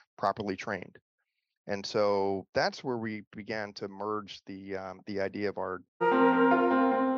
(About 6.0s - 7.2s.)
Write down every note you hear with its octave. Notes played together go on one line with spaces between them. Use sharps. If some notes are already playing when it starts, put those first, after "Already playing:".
Already playing: F3 A#4
C4
C4
F4
C4
C4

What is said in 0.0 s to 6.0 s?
properly trained. And so that's where we began to merge the um, the idea of our